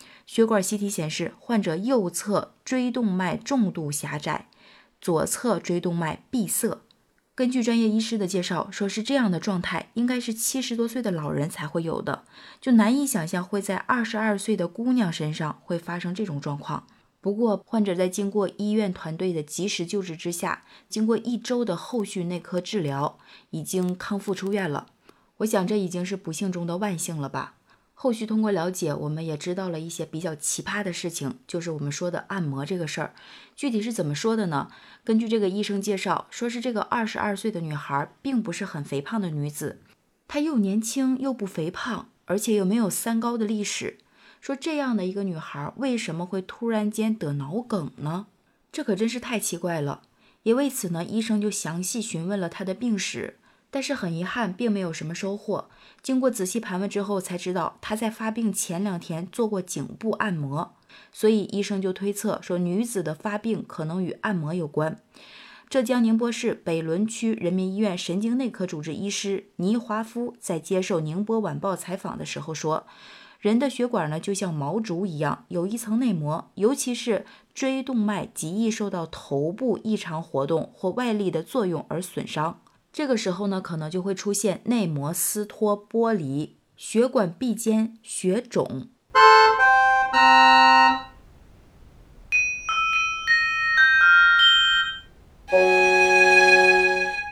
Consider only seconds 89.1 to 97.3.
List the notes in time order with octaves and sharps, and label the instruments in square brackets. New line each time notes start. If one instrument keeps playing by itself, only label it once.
[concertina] A4 C5 C6 F#6
C5 G5
C4 A#5 E6 F#6
[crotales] D#7
E6
D#7
A#6
G6
F6
G7
[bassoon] F#3 [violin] G#5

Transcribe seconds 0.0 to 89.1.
血管 CT 显示患者右侧椎动脉重度狭窄，左侧椎动脉闭塞。根据专业医师的介绍，说是这样的状态应该是七十多岁的老人才会有的，就难以想象会在二十二岁的姑娘身上会发生这种状况。不过，患者在经过医院团队的及时救治之下，经过一周的后续内科治疗，已经康复出院了。我想这已经是不幸中的万幸了吧。后续通过了解，我们也知道了一些比较奇葩的事情，就是我们说的按摩这个事儿，具体是怎么说的呢？根据这个医生介绍，说是这个二十二岁的女孩并不是很肥胖的女子，她又年轻又不肥胖，而且又没有三高的历史。说这样的一个女孩为什么会突然间得脑梗呢？这可真是太奇怪了。也为此呢，医生就详细询问了她的病史。但是很遗憾，并没有什么收获。经过仔细盘问之后，才知道她在发病前两天做过颈部按摩，所以医生就推测说，女子的发病可能与按摩有关。浙江宁波市北仑区人民医院神经内科主治医师倪华夫在接受宁波晚报采访的时候说：“人的血管呢，就像毛竹一样，有一层内膜，尤其是椎动脉极易受到头部异常活动或外力的作用而损伤。”这个时候呢，可能就会出现内膜撕脱、剥离、血管壁间血肿、